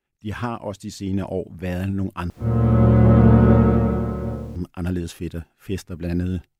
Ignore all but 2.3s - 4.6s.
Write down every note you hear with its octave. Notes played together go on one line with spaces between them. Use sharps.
D2 A#2 F#3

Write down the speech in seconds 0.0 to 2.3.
de har også de senere år været nogle